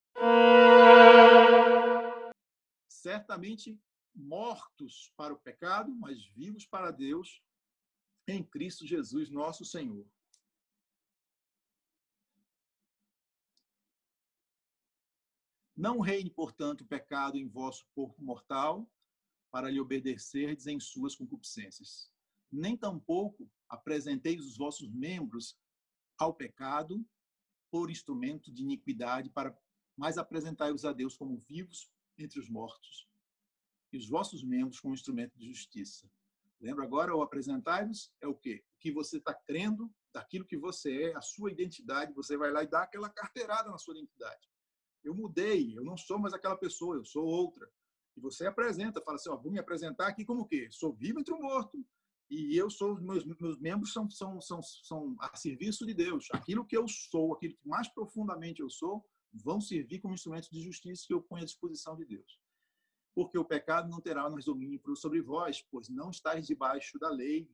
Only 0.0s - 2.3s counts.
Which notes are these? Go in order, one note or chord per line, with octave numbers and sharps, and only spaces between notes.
A#3 B4